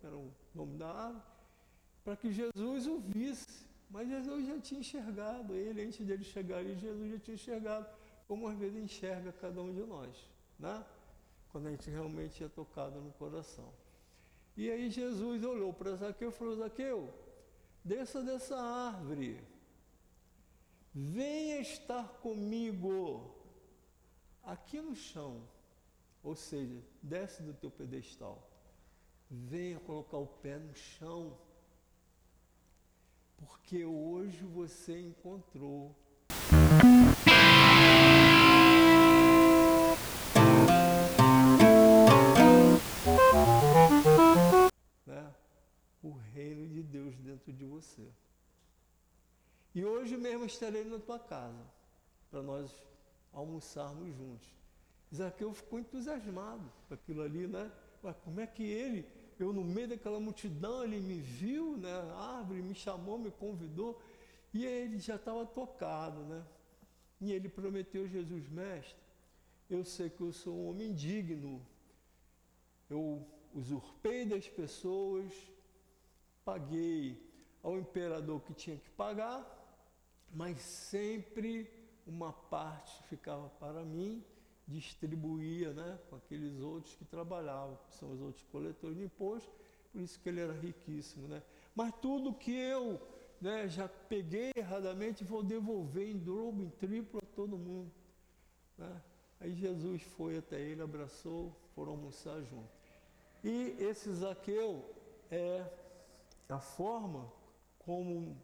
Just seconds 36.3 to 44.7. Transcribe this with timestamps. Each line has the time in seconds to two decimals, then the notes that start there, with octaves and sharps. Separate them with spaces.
36.52 D#2
36.71 D#3
36.83 B3
37.01 E1
37.27 E4 C5
40.35 A2 C3 D#3
40.68 F3
41.19 C3
41.60 A3 E4
42.07 C3 C#4
42.35 F3 B3 D#4
43.06 E2
43.18 C5
43.33 D2
43.46 A#2
43.61 D3
43.74 E3
43.90 D4
44.05 D#3
44.18 E4
44.35 F3
44.52 F#4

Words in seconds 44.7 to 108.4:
né, o reino de Deus dentro de você. E hoje mesmo estarei na tua casa para nós almoçarmos juntos. Zaqueu ficou entusiasmado com aquilo ali, né? Mas como é que ele, eu no meio daquela multidão, ele me viu, né? A árvore me chamou, me convidou. E ele já estava tocado, né? E ele prometeu Jesus, mestre, eu sei que eu sou um homem digno. Eu usurpei das pessoas, paguei ao imperador que tinha que pagar, mas sempre uma parte ficava para mim, distribuía né, com aqueles outros que trabalhavam, que são os outros coletores de imposto, por isso que ele era riquíssimo. Né? Mas tudo que eu né, já peguei erradamente, vou devolver em dobro, em triplo a todo mundo. Né? Aí Jesus foi até ele, abraçou, foram almoçar junto. E esse Zaqueu é a forma como